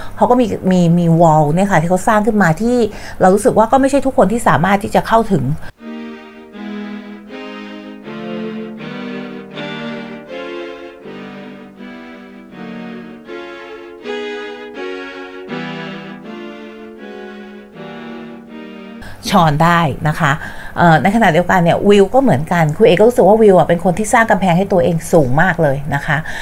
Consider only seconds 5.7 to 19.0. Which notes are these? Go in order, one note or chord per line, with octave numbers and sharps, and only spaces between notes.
A#3 D#4 G4
G#3 B3 E4
G#3 C4 D#4
D3 F3 A3
D#3 G3 B3
D#3 G3 A#3 D4 G4
C#4 F4 A4 C5
D3 G3 B3 D#4
G3 B3 E4
D3 F#3 A#3 D#4
C#4 F4 A4
B3 D#4 G#4 B4
C#4 F#4 A#4
E3 G3 B3 E4
A3 D4 F4
G#3 C#4 F#4 B4
E3 G3 A#3 D4 F#4
G3 A#3 D#4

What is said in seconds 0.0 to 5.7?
เขาก็มีมีมีวอลเนี่ยค่ะที่เขาสร้างขึ้นมาที่เรารู้สึกว่าก็ไม่ใช่ทุกคนที่สามารถที่จะเข้าถึง